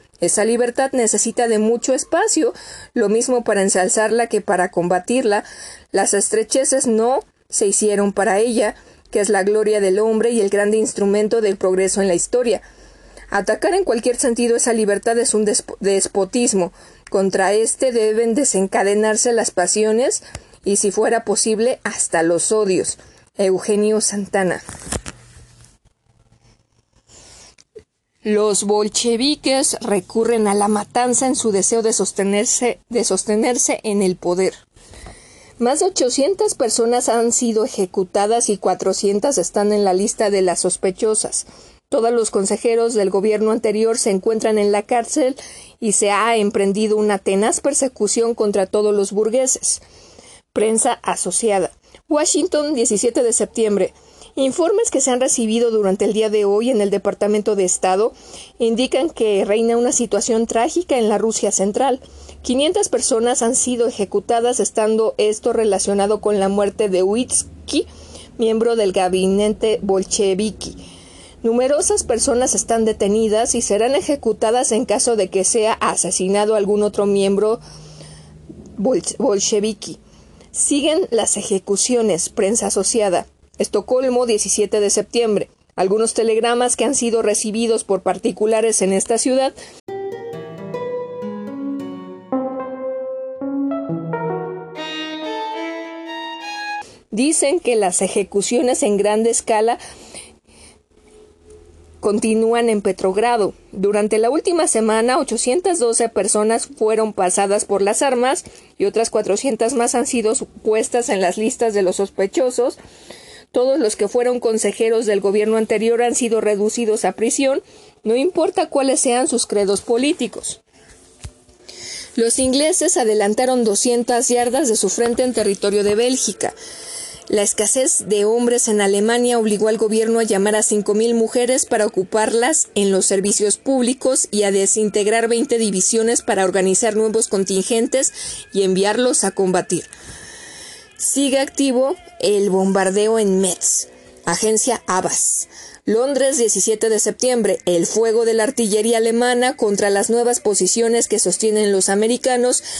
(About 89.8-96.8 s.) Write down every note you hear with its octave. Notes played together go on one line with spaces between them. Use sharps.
G4
A#4
E3
G3
B4
G#3
C#4
F#3
C4
C5
C#4
E5
E3
A#4
F#4
D#4
A4
E4
A#5
G#5